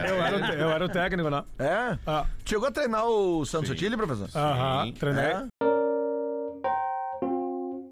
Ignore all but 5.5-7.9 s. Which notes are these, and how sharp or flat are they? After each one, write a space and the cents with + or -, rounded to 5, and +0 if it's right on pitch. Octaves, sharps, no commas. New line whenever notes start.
C#4 +0 A#4 +0 D5 +0
C5 +30 G5 -20 A#5 +0
C4 +25 F4 +40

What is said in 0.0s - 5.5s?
Eu era, o- eu era o técnico, não? É? Ah, Chegou a treinar o Santos Sotilho, professor? Aham, treinei, É?